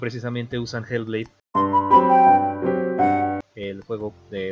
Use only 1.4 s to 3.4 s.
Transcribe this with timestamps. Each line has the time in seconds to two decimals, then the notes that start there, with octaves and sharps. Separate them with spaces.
1.55 G2 C6
1.73 B5
1.90 F#3 C4 G4 B5
2.09 G5
2.26 G2
2.62 F#3 C4 G4
2.98 G2 F#5